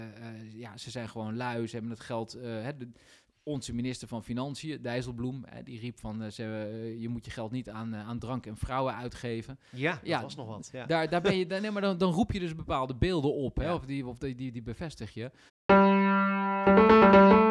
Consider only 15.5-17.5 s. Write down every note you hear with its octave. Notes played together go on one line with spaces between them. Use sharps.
G3
G3
A3
A3
G3
G3
A3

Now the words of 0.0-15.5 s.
ja, ze zijn gewoon lui, ze hebben het geld. Hè, de, onze minister van Financiën, Dijsselbloem, hè, die riep van uh, ze, uh, je moet je geld niet aan, aan drank en vrouwen uitgeven. Ja, dat ja, was nog wat. Ja. Daar, daar ben je, nee, maar dan, dan roep je dus bepaalde beelden op, hè, ja. of, die, of die, die, die bevestig je.